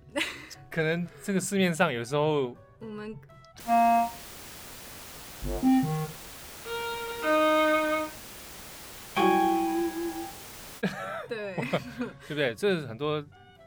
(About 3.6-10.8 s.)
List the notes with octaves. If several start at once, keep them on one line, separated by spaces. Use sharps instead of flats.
A#3
G1
C4
D#3
A#4
D#4
F#3 G3 E4 F#4 G5 G#5 C#6